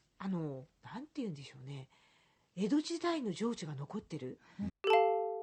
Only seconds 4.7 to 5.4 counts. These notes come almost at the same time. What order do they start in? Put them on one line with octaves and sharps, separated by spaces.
G4 A4 A5 F5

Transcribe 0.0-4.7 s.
あのなんて言うんでしょうね。江戸時代の情緒が残ってる、